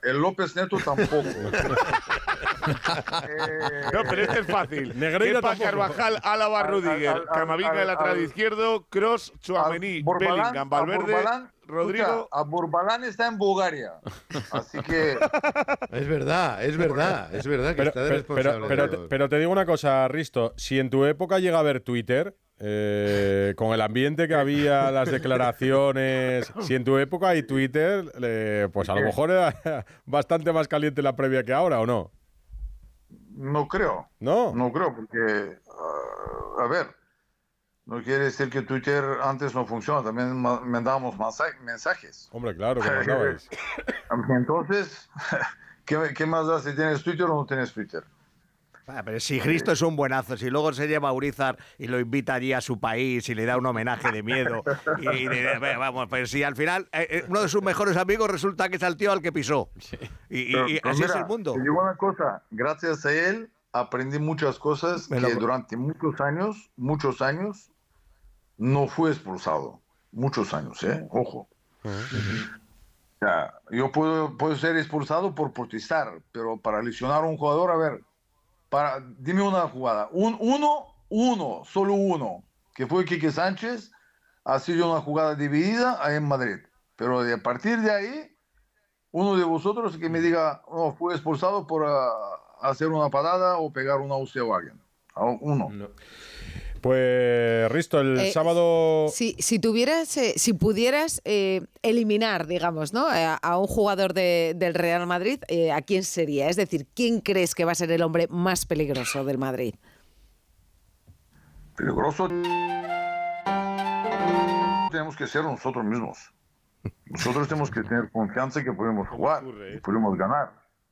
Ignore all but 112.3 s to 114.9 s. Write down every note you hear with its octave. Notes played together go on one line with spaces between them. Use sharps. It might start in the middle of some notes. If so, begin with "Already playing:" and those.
Already playing: F3
A#5
A5
G5
E5
F5
G3 G5
G5
A5
A3 F5
G3
F3 G5
G3
A#5
A#5
G3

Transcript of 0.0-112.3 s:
El López Neto tampoco. No, pero este es fácil. Negreira Kepa, tampoco. Carvajal, Álava, Al- al- Rudiger, al- Camavinga al- de lateral al- izquierdo, Cross, Borbalán- Bellingham, Valverde, a Borbalán, Rodrigo. escucha, a Borbalán está en Bulgaria. Así que. Es verdad, es verdad, es verdad que Pero, está de pero, responsable. pero- pero de te, todo. pero te digo una cosa, Risto. Si en tu época llega a ver Twitter, eh, con el ambiente que había, las declaraciones, si en tu época hay Twitter, eh, pues a lo mejor era bastante más caliente la previa que ahora, ¿o no? No creo. No. No creo, porque. ah, a ver. No quiere decir que Twitter antes no funciona. También ma- mandábamos mensajes. Hombre, claro que. Entonces, ¿Qué, qué más da si tienes Twitter o no tienes Twitter? Ah, pero si Cristo es un buenazo, si luego se lleva a Urizar y lo invita allí a su país y le da un homenaje de miedo, y, y de- vamos, pues si al final eh, eh, uno de sus mejores amigos resulta que es el tío al que pisó. Y, y- Pero- y pero así es el mundo. Te digo una cosa, gracias a él aprendí muchas cosas Me lo- que durante muchos años, muchos años, no fue expulsado. Muchos años, ¿eh? Ojo. O sea, yo puedo, puedo ser expulsado por protestar, pero para lesionar a un jugador, a ver, para, dime una jugada. Un, uno, uno, solo uno, que fue Quique Sánchez, ha sido una jugada dividida en Madrid. Pero de, a partir de ahí, uno de vosotros que me diga, no, fue expulsado por ah, hacer una parada o pegar una hostia a alguien. A Uno. Pues Risto, el Eh, sábado. Si, si tuvieras, eh, si pudieras eh, eliminar, digamos, ¿no? A, a un jugador de- del Real Madrid, eh, ¿a quién sería? Es decir, ¿quién crees que va a ser el hombre más peligroso del Madrid? Peligroso